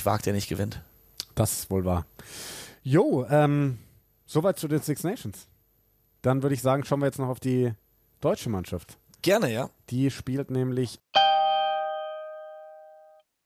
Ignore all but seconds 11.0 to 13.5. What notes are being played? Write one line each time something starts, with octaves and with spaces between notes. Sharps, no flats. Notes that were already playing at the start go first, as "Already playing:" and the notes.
D#5 G5